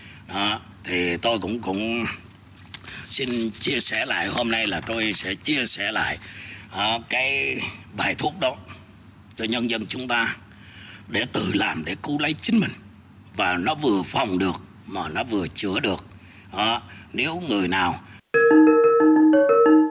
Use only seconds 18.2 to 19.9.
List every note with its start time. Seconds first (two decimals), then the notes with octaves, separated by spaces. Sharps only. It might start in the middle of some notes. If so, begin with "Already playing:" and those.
18.34 A#4 G#6
18.51 D#4
18.67 A#4
18.84 A#4
19.00 D#4
19.16 D#4
19.33 C#5
19.49 A#4
19.66 D#4